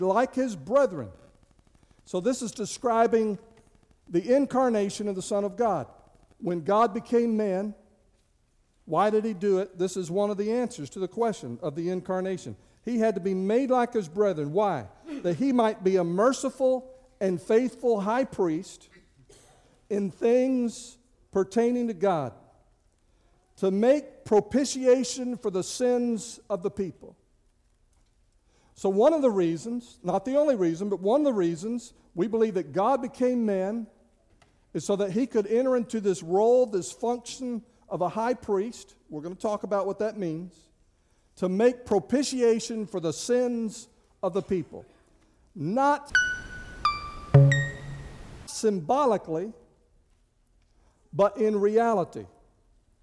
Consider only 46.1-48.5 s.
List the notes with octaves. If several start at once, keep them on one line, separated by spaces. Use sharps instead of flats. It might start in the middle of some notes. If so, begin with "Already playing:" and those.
F#6
D6
C#3
A#6